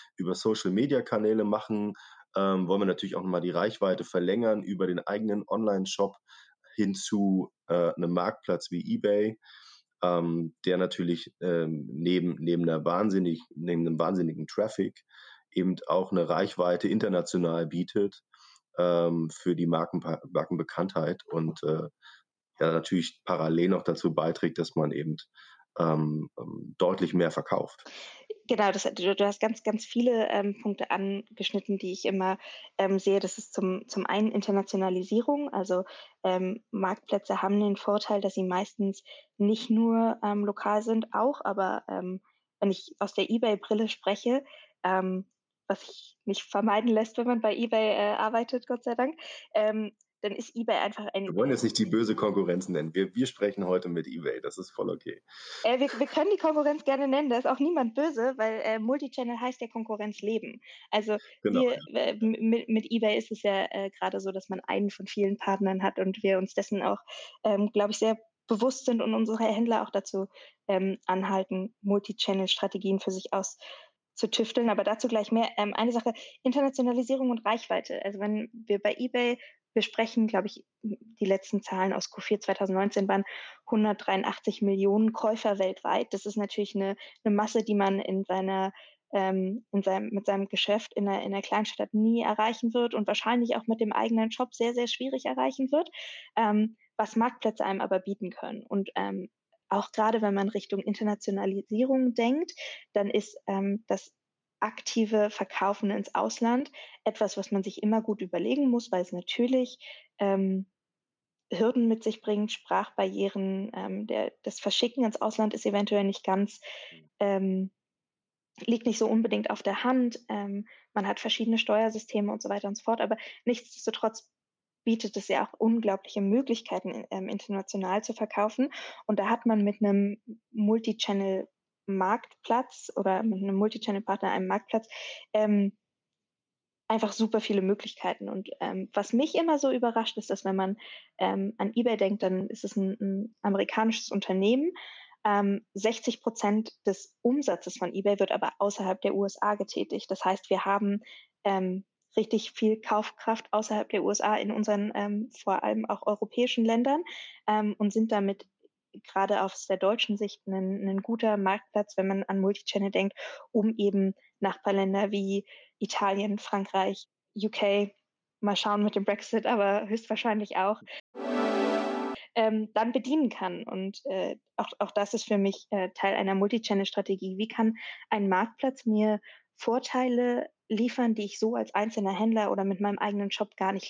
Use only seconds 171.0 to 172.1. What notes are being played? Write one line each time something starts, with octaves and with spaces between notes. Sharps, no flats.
A3 B3 C#4 D4 G4 E5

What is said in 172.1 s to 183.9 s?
ähm, dann bedienen kann. Und äh, auch, auch das ist für mich äh, Teil einer Multichannel-Strategie. Wie kann ein Marktplatz mir Vorteile liefern, die ich so als einzelner Händler oder mit meinem eigenen Shop gar nicht